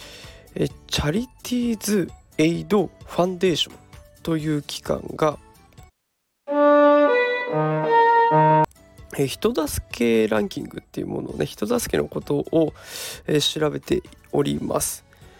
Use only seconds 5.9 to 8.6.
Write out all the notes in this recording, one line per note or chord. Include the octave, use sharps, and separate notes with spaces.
D4
B4
D#3
A#4
D#3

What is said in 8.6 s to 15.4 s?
え人助けランキングっていうものをね人助けのことを、え調べております。